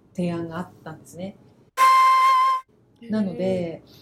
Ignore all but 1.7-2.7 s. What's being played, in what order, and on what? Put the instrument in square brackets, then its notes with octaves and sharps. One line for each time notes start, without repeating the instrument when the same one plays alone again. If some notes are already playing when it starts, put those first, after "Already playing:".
[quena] C6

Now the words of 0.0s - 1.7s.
提案があったんですね。